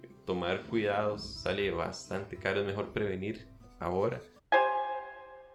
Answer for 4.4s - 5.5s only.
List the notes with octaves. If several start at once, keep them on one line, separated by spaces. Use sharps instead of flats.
G4 C5 G#5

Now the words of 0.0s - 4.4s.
tomar cuidados sale bastante caro, es mejor prevenir ahora.